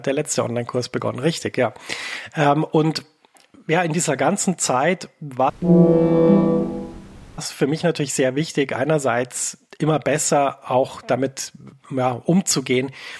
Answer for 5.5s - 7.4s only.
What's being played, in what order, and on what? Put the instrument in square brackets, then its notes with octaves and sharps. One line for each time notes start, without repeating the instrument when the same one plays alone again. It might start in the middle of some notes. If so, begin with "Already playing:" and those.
[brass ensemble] G1 G2 E3 [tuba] F3
[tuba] G3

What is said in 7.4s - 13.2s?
es für mich natürlich sehr wichtig, einerseits immer besser auch damit ja, umzugehen,